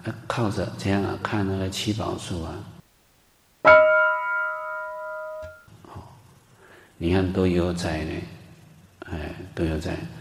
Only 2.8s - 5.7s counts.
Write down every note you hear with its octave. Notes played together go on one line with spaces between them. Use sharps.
D#5 B5 E6 F6 C#7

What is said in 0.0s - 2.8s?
靠着这样看那个七宝树啊。